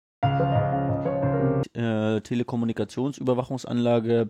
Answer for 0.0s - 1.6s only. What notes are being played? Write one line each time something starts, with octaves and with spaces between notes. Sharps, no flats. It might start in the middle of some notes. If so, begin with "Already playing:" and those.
C#2 F5
F3
D#5
C#2 F5
C#3 F5
C#2 D#5
F3 C#5
C#2 C5
A#4
C3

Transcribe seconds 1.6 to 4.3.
äh, Telekommunikationsüberwachungsanlage